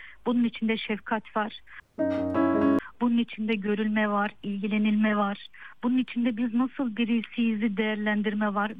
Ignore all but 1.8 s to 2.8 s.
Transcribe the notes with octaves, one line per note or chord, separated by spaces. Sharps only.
F#2 D#4
F#2
F#2 C#4 E4
G#3
C#4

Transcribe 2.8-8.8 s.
bunun içinde görülme var, ilgilenilme var. Bunun içinde biz nasıl birisiyizi değerlendirme var.